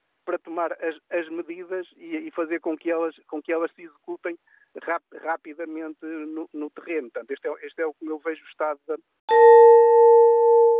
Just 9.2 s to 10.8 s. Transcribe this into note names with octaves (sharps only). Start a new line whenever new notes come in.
A#4 A5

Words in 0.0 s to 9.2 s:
para tomar as, as medidas e, e, fazer com que elas, com que elas se executem rap, rapidamente no, no, terreno. Portanto, este é, este é o que eu vejo o estado da,